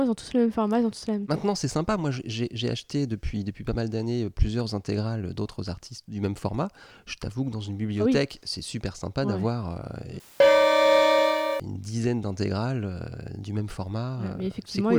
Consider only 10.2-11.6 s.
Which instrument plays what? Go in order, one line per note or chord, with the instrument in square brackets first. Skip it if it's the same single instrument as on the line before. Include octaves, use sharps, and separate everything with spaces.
[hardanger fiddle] D#4 D5 [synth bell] C#5